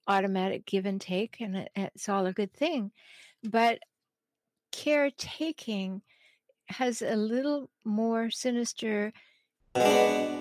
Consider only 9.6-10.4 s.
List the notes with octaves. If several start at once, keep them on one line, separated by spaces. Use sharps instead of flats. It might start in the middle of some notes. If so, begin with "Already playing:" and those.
B2 G#3 B3 D4